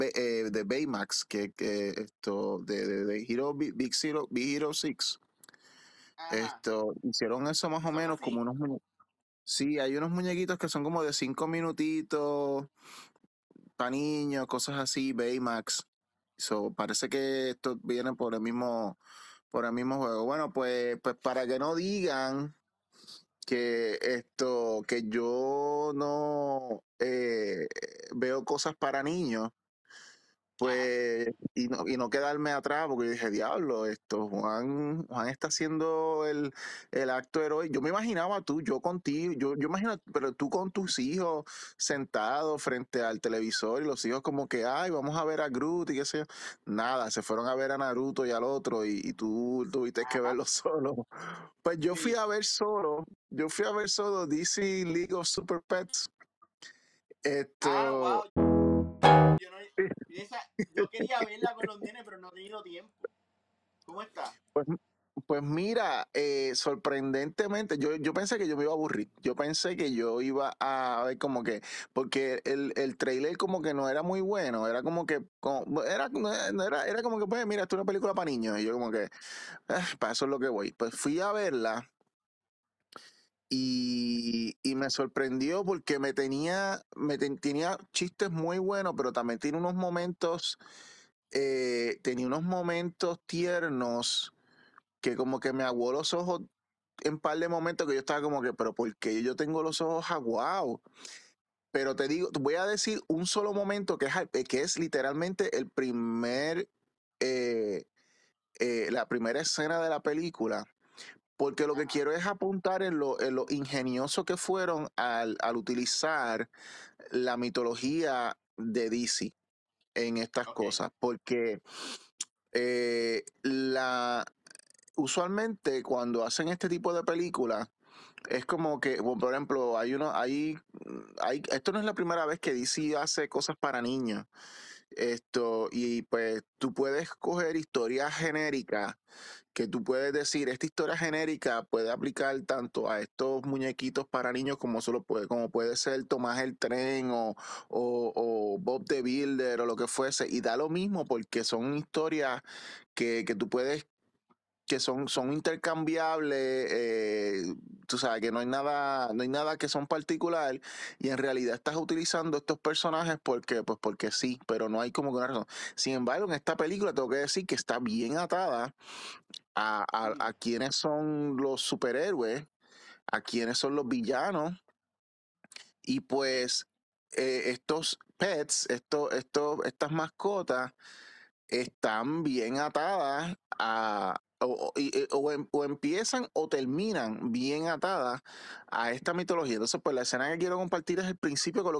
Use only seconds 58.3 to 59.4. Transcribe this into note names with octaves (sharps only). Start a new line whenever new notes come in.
E2 E3 G#3
D#2 A#3 B4 C#5 F#5 G#5